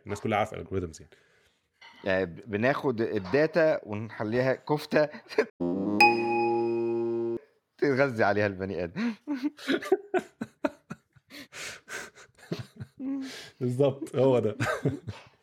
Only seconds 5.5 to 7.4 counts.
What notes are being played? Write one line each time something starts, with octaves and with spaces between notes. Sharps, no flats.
F2
G2
G#2
A#2 G#5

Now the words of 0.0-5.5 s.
الناس كلها عارفة ال algorithms يعني. يعني بناخد ال data ونخليها كفتة